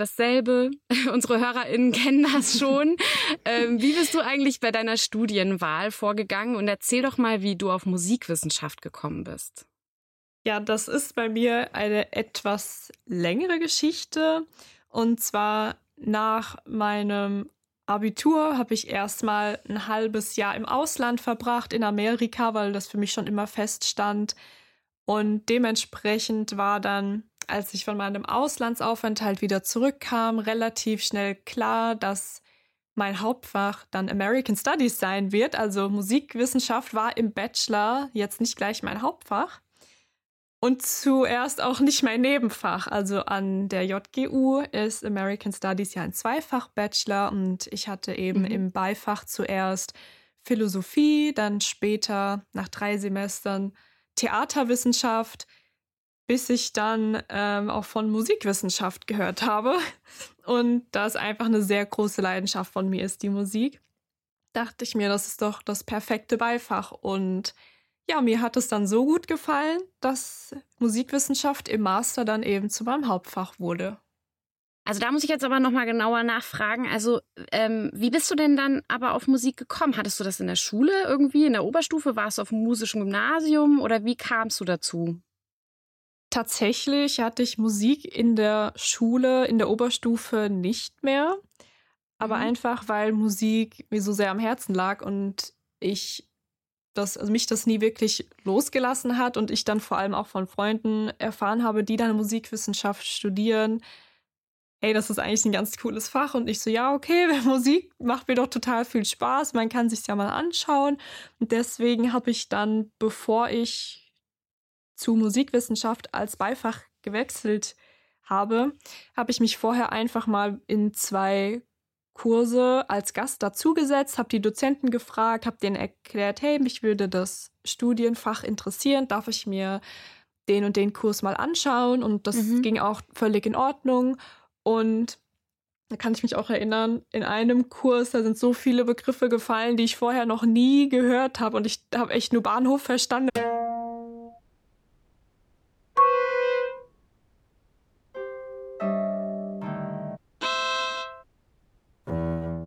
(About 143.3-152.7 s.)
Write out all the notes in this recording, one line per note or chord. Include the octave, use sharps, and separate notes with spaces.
A#3
B4 C5 C#6
G4 C5
G3 C#4 D4 C#5 D#5 E5
A2 D3 D#3
C5 E5
E2